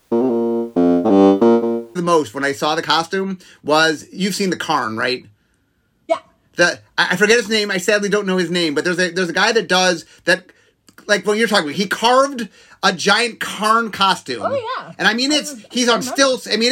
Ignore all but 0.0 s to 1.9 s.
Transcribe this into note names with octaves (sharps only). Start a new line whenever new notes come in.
A#2
C3
A#2
F2
A2
G2
A#2
A#2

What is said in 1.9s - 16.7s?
the most when I saw the costume was you've seen the Karn, right? Yeah. The I forget his name. I sadly don't know his name, but there's a there's a guy that does that. Like what you're talking about, he carved a giant Karn costume. Oh yeah, and I mean it's was, he's on stilts. I mean